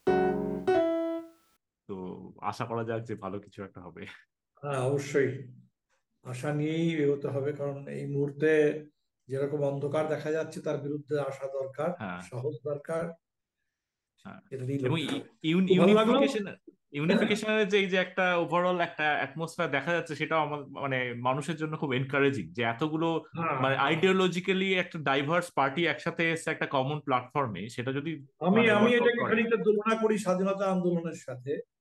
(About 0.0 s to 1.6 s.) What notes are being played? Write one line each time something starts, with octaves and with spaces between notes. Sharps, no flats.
C#2 C#3 F#3 F#4
F#4
E4